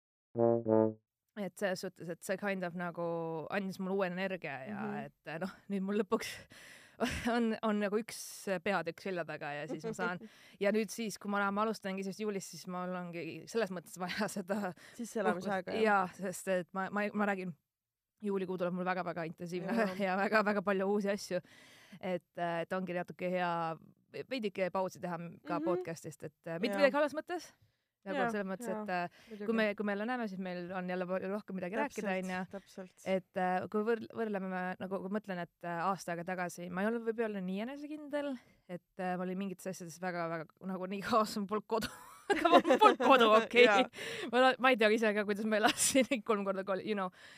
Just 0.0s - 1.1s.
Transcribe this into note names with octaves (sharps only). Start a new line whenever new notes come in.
A#2
A2